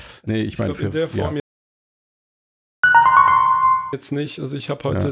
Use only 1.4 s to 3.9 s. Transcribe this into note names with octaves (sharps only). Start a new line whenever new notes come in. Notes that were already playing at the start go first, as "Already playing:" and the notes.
F#6
A#5
C6
C#6
C6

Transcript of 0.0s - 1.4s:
Nee, ich Ich meine in der Form ja.